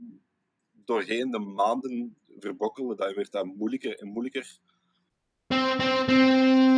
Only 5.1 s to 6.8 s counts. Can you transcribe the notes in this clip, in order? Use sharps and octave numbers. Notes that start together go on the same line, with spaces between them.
C4
C4
C4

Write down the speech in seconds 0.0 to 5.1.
doorheen de maanden verbokkelen, dat werd dat moeilijker en moeilijker